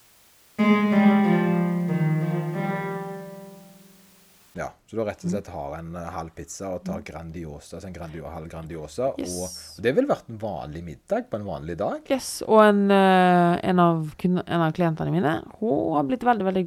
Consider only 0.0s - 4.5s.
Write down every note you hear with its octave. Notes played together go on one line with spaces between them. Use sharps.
G#3
G3
F3
D#3
F3
G3